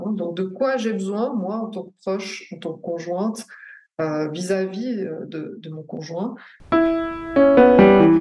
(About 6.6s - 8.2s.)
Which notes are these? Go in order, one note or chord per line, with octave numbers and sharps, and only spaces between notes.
E4
C#4
B3
G3
E3